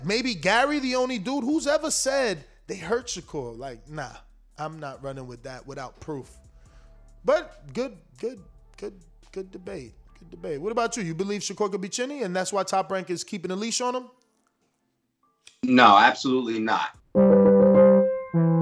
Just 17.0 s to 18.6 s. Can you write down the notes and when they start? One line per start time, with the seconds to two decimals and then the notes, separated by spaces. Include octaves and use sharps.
17.15 G3 C5
17.30 B4
17.45 B4
17.60 C5
17.74 C5
18.33 E3